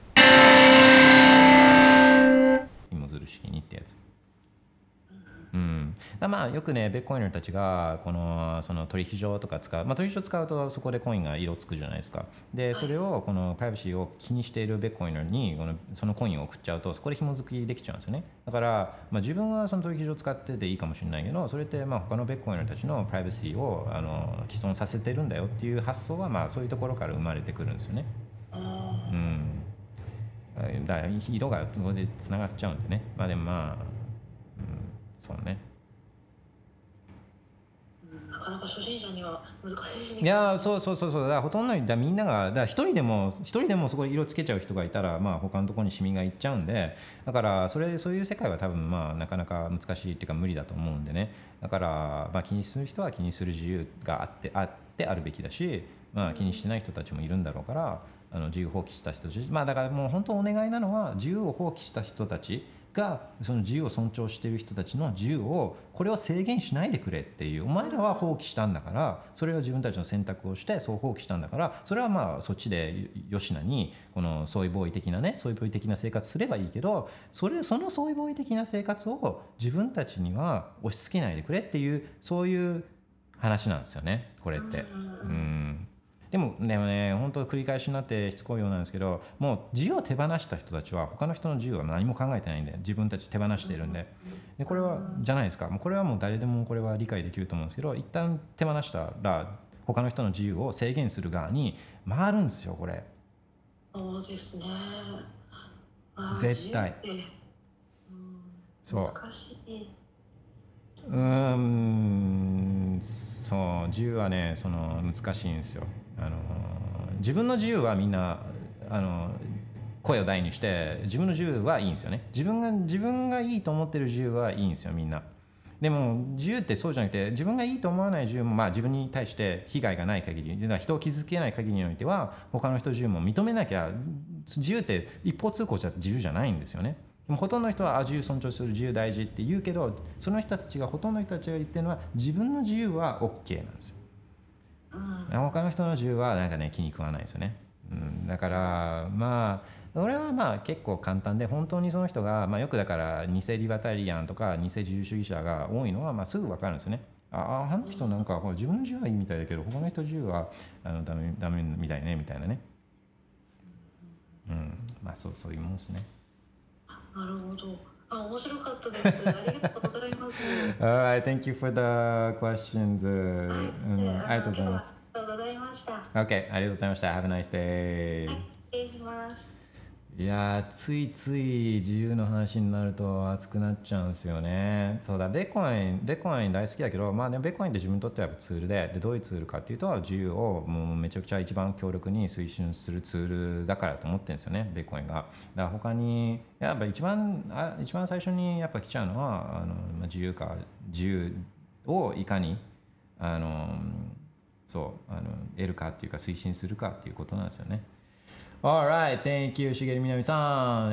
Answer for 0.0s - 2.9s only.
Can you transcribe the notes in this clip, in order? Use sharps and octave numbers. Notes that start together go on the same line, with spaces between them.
C4 D4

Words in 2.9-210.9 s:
芋づる式にってやつうん、だまあよくねベッコイナーたちがこのその取引所とか使う、まあ、取引所使うとそこでコインが色つくじゃないですか。でそれをこのプライバシーを気にしているベッコイナーにこのそのコインを送っちゃうとそこで紐付きできちゃうんですよね。だから、まあ、自分はその取引所を使ってていいかもしれないけどそれってまあ他のベッコイナーたちのプライバシーをあの既存させてるんだよっていう発想はまあそういうところから生まれてくるんですよね。あうん。だ色がそこでつながっちゃうんでね。まあでもまあ、うん、そうね。なかなか初心者には難しいいやーそうそうそうそう。だからほとんどだみんながだ一人でも一人でもそこで色つけちゃう人がいたらまあ他のところにシミがいっちゃうんでだからそれそういう世界は多分まあなかなか難しいっていうか無理だと思うんでね。だからまあ気にする人は気にする自由があってあってあるべきだしまあ気にしてない人たちもいるんだろうからあの自由放棄した人たち。まあだからもう本当お願いなのは自由を放棄した人たちがその自由を尊重している人たちの自由をこれを制限しないでくれっていう。お前らは放棄したんだからそれは自分たちの選択をしてそう放棄したんだからそれはまあそっちでよしなにこの相違ボーイ的なね相違ボーイ的な生活すればいいけどそれその相違ボーイ的な生活を自分たちには押し付けないでくれっていうそういう話なんですよねこれって。うんでもでもね本当繰り返しになってしつこいようなんですけどもう自由を手放した人たちは他の人の自由は何も考えてないんで自分たち手放しているんで。でこれはじゃないですかもうこれはもう誰でもこれは理解できると思うんですけど一旦手放したら他の人の自由を制限する側に回るんですよこれ。そうですね。絶対。そう。うーんそう自由はねその難しいんですよあの自分の自由はみんなあの声を大にして自分の自由はいいんですよね。自分が自分がいいと思ってる自由はいいんですよみんな。でも自由ってそうじゃなくて自分がいいと思わない自由も、まあ、自分に対して被害がない限り人を傷つけない限りにおいては他の人自由も認めなきゃ自由って一方通行じゃ自由じゃないんですよね。でもほとんどの人は自由尊重する自由大事って言うけどその人たちがほとんどの人たちが言ってるのは自分の自由は OK なんですよ。他の人の自由はなんかね気に食わないですよね、うん、だからまあ俺はまあ結構簡単で本当にその人が、まあ、よくだから偽リバタリアンとか偽自由主義者が多いのはまあすぐ分かるんですよね。ああの人なんか自分の自由はいいみたいだけど他の人の自由はあのダメダメみたいねみたいなね。うん。まあそうそういうもんですね。なるほど。あ、面白かったです。ありがとうございます。Alright, thank you for the questions. うん、ありがとうございます。ありがとうございました。OK、ありがとうございました。Have a nice day. 失礼します。いやついつい自由の話になると熱くなっちゃうんですよね。そうだ、ベコイン、ベコイン大好きだけど、まあでもベコインって自分にとってはやっぱツールで、でどういうツールかっていうと、自由をもうめちゃくちゃ一番強力に推進するツールだからと思ってるんですよね、ベコインが。だから他に、やっぱ一番、あ一番最初にやっぱ来ちゃうのは、あのまあ、自由か、自由をいかに、あの、そう、あの得るかっていうか推進するかっていうことなんですよね。Alright, thank you, しげりみなみさん。